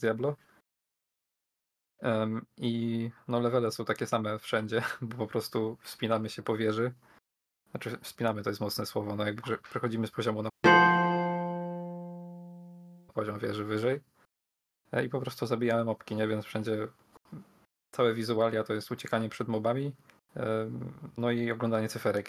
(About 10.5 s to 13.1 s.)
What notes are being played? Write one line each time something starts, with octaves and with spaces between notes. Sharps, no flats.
F3 C5 F#5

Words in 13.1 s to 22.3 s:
poziom wieży wyżej. E, I po prostu zabijamy mobki, nie? Więc wszędzie całe wizualia to jest uciekanie przed mobami, no i oglądanie cyferek